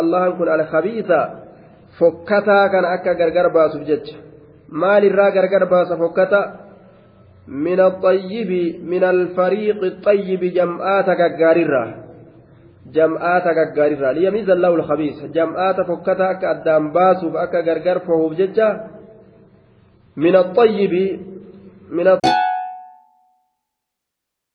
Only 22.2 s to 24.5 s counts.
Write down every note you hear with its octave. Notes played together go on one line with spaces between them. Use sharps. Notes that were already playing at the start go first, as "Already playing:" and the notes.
F#5 G#5 A5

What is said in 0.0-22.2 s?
allahan kun alkhabiisa fokkataa kana akka gargar baasuuf jecha maalirraa gargar baasa fokkata من الطيب من الفريق الطيب جمعات كغاريرا ليميز الله الخبيث جمعات فكتا أكا أدام باسو أكا غرغر فهو ججا من الطيب من